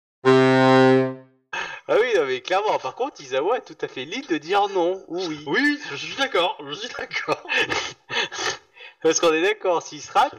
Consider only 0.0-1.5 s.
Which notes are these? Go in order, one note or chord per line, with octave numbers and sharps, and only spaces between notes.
C3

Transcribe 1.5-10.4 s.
Ah oui, non, mais clairement. Par contre, Isawa est tout à fait libre de dire non ou oui. Oui, je suis d'accord, je suis d'accord. Parce qu'on est d'accord, s'il se rate.